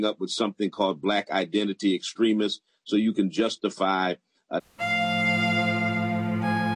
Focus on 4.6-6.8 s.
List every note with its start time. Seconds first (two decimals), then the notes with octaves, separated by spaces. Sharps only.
4.79 A2 F3 F5
6.42 G#5